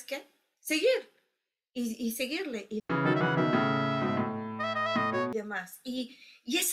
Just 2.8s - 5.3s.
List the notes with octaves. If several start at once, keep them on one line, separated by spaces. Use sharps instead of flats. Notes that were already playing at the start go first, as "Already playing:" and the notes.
C#3 E3
D#3 F#3 A4
E5
C#3 E3 F#5
B2 D#3 E5
A2 C#3
G#2 B2
A2
D#5
E5
D#5
E5
A2 D#5
B2 C#5